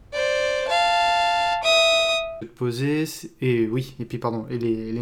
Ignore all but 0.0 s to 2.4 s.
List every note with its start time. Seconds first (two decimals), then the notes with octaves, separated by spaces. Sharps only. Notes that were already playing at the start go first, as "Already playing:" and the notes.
0.13 C5 D5
0.68 F5 A5
1.63 E5 D#6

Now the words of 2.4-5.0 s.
vais te poser, et oui, et puis pardon, et les,